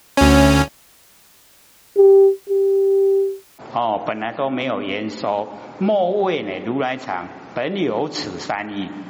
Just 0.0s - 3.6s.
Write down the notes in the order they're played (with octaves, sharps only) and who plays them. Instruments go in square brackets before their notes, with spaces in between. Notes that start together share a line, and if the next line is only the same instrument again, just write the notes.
[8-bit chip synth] D2 C#4
[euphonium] G4
G4